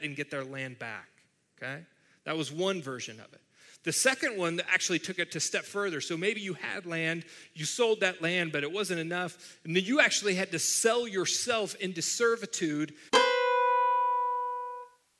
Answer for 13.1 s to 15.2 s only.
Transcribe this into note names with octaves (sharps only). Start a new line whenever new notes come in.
B4 C5